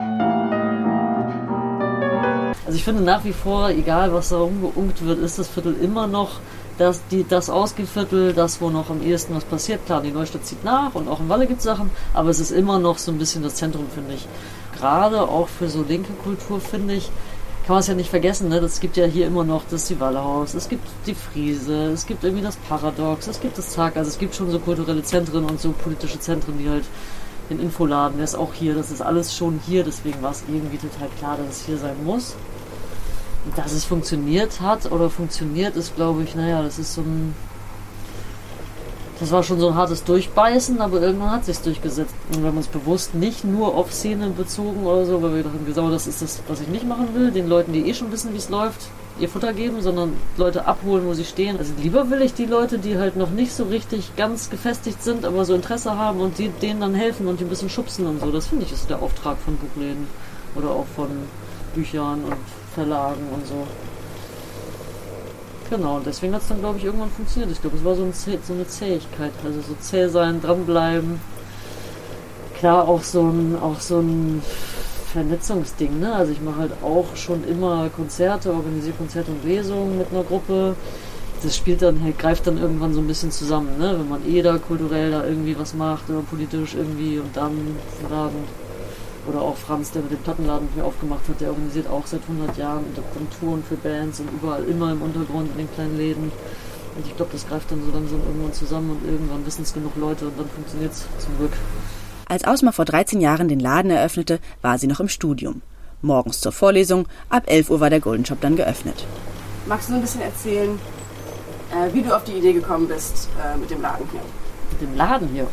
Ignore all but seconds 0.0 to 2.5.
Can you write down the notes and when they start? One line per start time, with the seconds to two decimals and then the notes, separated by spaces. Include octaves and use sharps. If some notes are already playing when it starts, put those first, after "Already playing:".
Already playing: A2 F#5
0.20 E3 G3 A#3 F5
0.52 A2 D#5
0.84 E3 G3 A#3
1.16 B2
1.48 G3 A#3
1.80 B2 D5
2.02 C#5
2.12 G3 A#3
2.23 B4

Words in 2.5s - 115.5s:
Also ich finde nach wie vor, egal was da umgeungt wird, ist das Viertel immer noch das, die, das Ausgeviertel, das, wo noch am ehesten was passiert. Klar, die Neustadt zieht nach und auch im Walle gibt es Sachen, aber es ist immer noch so ein bisschen das Zentrum, finde ich. Gerade auch für so linke Kultur, finde ich, kann man es ja nicht vergessen, ne? Es gibt ja hier immer noch das Sivalle-Haus, es gibt die Friese, es gibt irgendwie das Paradox, es gibt das Tag, also es gibt schon so kulturelle Zentren und so politische Zentren, die halt den Infoladen, der ist auch hier, das ist alles schon hier, deswegen war es irgendwie total klar, dass es hier sein muss. Und dass es funktioniert hat oder funktioniert, ist glaube ich, naja, das ist so ein das war schon so ein hartes Durchbeißen, aber irgendwann hat sich's durchgesetzt. Und wir haben uns bewusst nicht nur auf Szene bezogen oder so, weil wir dachten, genau das ist das, was ich nicht machen will, den Leuten, die eh schon wissen, wie es läuft, ihr Futter geben, sondern Leute abholen, wo sie stehen. Also lieber will ich die Leute, die halt noch nicht so richtig ganz gefestigt sind, aber so Interesse haben und die denen dann helfen und die ein bisschen schubsen und so. Das finde ich ist der Auftrag von Buchläden oder auch von Büchern und Verlagen und so. Genau, und deswegen hat es dann, glaube ich, irgendwann funktioniert. Ich glaube, es war so, ein Zäh so eine Zähigkeit. Also so zäh sein, dranbleiben. Klar, auch so ein, auch so ein Vernetzungsding, ne? Also ich mache halt auch schon immer Konzerte, organisiere Konzerte und Lesungen mit einer Gruppe. Das spielt dann halt, greift dann irgendwann so ein bisschen zusammen, ne? Wenn man eh da kulturell da irgendwie was macht oder politisch irgendwie und dann Laden oder auch Franz, der mit dem Plattenladen hier aufgemacht hat, der organisiert auch seit 100 Jahren Touren für Bands und überall immer im Untergrund in den kleinen Läden. Und ich glaube, das greift dann so langsam irgendwann zusammen und irgendwann wissen es genug Leute und dann funktioniert es zum Glück. Als Ausma vor 13 Jahren den Laden eröffnete, war sie noch im Studium. Morgens zur Vorlesung, ab 11 Uhr war der Golden Shop dann geöffnet. Magst du ein bisschen erzählen, äh, wie du auf die Idee gekommen bist äh, mit dem Laden hier? Mit dem Laden hier?